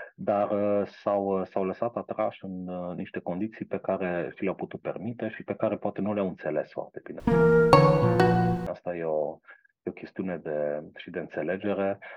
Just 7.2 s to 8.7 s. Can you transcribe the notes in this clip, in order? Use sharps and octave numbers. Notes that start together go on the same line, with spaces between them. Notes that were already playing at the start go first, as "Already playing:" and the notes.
E3 A#3 A#4
D3 E3 B4 C#5
A#2 F3
F#4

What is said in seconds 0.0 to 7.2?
dar s-au, s-au lăsat atrași în niște condiții pe care și le-au putut permite și pe care poate nu le-au înțeles foarte bine.